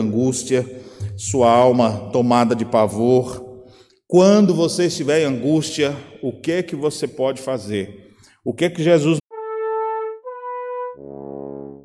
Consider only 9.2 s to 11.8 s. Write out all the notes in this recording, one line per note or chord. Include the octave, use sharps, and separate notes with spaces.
A4
B4
C#2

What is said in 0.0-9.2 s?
angústia, sua alma tomada de pavor. Quando você estiver em angústia, o que é que você pode fazer? O que é que Jesus